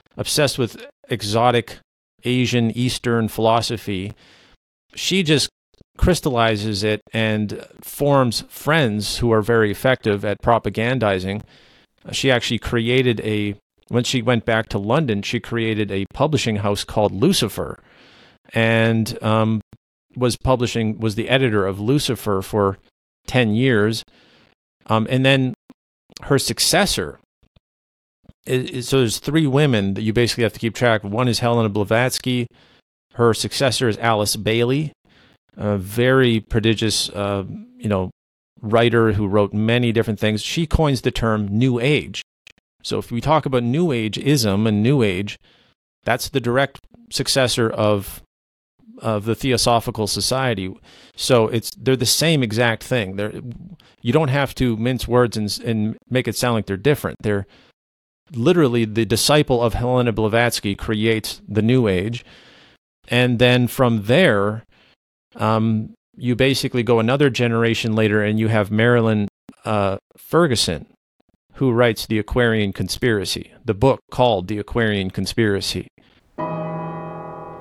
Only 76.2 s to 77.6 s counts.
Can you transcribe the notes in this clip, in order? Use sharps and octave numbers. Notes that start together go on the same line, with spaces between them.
D#1 E3 D#5 G#5 B5